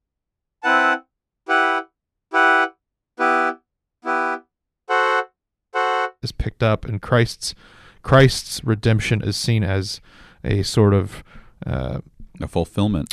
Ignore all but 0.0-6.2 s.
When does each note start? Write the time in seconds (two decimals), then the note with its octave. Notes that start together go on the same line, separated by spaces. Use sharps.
0.63 C4 E4 B4 F#5 A5
1.48 E4 G4 B4 F#5
2.33 E4 G4 B4 F#5
3.19 B3 E4 G4 B4
4.05 B3 E4 G4 B4
4.89 F#4 A4 C5 F#5
5.75 F#4 A4 C5 F#5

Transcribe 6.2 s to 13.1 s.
is picked up, and Christ's Christ's redemption is seen as a sort of uh, A fulfillment.